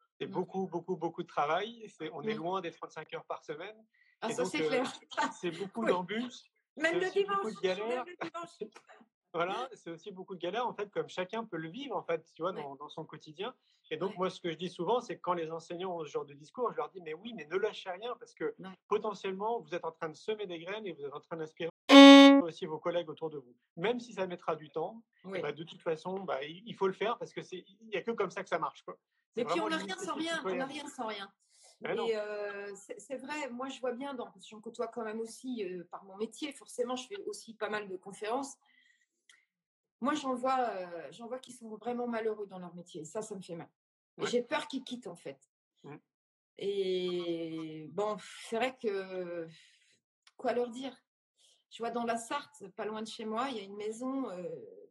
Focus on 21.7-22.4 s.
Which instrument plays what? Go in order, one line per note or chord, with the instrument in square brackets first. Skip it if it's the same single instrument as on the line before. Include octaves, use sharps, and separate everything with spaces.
[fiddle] C#4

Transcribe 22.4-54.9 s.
aussi vos collègues autour de vous. Même si ça mettra du temps, Oui. bah, de toute façon, bah, il faut le faire, parce que c'est, il n'y a que comme ça que ça marche, quoi. Et puis on n'a rien sans rien. On n'a rien sans rien. Et euh, c'est c'est vrai, moi je vois bien, dans, parce que j'en côtoie quand même aussi euh, par mon métier, forcément, je fais aussi pas mal de conférences. Moi j'en vois, euh, j'en vois qui sont vraiment malheureux dans leur métier. Ça, ça me fait mal. Ouais. J'ai peur qu'ils quittent en fait. Et bon, c'est vrai que quoi leur dire? Je vois dans la Sarthe, pas loin de chez moi, il y a une maison euh,